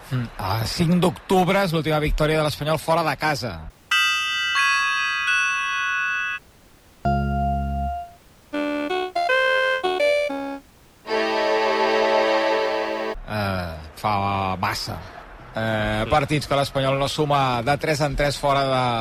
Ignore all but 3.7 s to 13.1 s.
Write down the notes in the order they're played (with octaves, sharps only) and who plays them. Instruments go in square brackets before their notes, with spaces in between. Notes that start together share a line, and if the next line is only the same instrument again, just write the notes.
[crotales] D#6 F6 G6 B6 E7 F#7
C#6 G#6 B6 D#7
F#6 E7
[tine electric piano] C#2 [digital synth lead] F5
[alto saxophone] D4
F#4
F5
C5
F#4
D5
C#4
[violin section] A3 E4 G4 A4 C#5 D#5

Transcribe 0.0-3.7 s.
Mm. A 5 d'octubre és l'última victòria de l'Espanyol fora de casa.